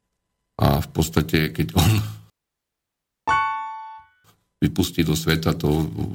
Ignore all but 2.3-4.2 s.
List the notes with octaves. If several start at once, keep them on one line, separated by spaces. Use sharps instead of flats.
A5 C#6 F#6 C#7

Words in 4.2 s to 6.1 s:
vypustiť do sveta, to,